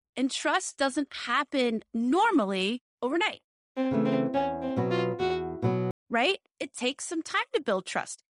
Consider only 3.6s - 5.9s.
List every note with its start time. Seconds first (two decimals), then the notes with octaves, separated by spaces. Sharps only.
3.77 C4
3.91 C#3 E3 A3
4.05 C4
4.34 E2 C#4
4.62 C4
4.77 B2 F#3 B3
4.91 F4
5.19 E2 F#4
5.62 B2 F#3 B3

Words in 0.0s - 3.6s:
and trust doesn't happen normally overnight,